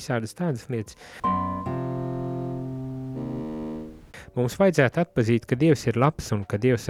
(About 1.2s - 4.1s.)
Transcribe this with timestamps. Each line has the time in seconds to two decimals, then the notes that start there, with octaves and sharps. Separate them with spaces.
1.24 F#2 B3 D5 C6
1.66 C3 F3
3.15 D#2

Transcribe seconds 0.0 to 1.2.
visādas tādas lietas.